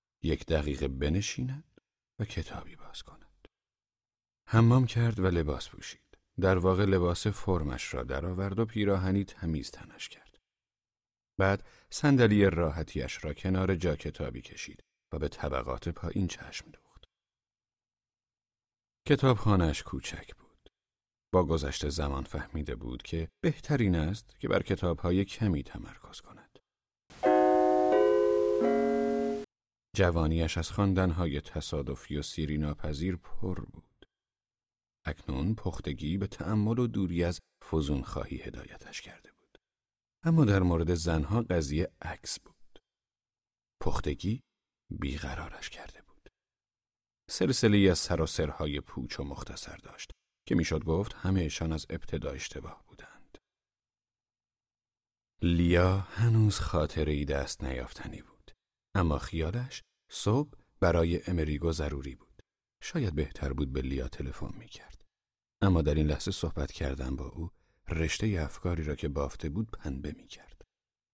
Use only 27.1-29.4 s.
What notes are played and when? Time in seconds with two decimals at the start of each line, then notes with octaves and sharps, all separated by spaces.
27.23 D#4 F#4 C5 D#5 F#5
27.92 F4 G#4 C5
28.61 A#3 C#4 G#4 C#5 F5